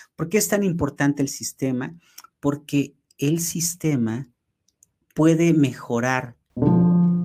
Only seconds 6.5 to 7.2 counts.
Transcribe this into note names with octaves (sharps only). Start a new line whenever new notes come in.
B2
D3
F3